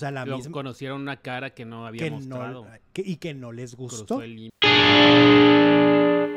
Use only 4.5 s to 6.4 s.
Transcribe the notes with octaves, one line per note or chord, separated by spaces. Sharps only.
D4 G#4